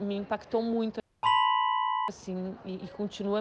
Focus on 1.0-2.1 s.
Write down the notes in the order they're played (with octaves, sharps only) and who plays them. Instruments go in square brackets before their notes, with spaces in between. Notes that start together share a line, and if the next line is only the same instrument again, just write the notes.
[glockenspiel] A5 B5 C6 B6 F#7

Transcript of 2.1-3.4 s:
assim e, e, continua